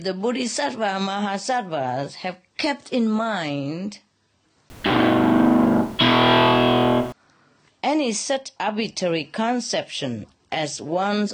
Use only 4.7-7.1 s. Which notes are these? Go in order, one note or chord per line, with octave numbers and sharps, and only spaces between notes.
G2 B2
B2 E4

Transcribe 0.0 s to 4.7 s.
the Bodhisattva Mahasattvas have kept in mind